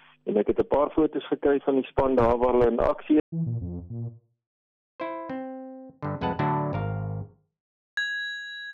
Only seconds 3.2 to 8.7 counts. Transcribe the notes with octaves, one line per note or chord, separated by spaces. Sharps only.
E3
A#2
F2
A#2
E4 C5
C4
G2 D3
C2 F2 G#3 B4 F#5 A5
A2 D3 F#3 D4 E4 F#4
G#1 A#4 F5
G#6